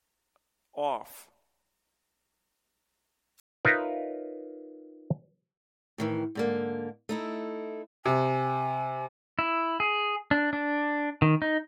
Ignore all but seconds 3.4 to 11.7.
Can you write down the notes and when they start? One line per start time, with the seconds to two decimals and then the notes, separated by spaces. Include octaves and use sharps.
3.65 D#4 F4 A#4 B4 C#5 E5
5.98 A2 D#3 E3
6.35 G#2 D3 A#3
7.09 A3 D#4 E4
8.05 C3 G#5
9.39 E4
9.80 G#4
10.31 D4
10.53 D4
11.22 D#3
11.42 D#4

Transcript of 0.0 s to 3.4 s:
off.